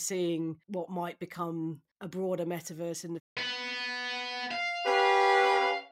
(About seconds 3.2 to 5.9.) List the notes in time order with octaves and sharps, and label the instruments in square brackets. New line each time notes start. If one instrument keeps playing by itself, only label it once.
[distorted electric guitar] B3
F5
[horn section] C#4 G4 B4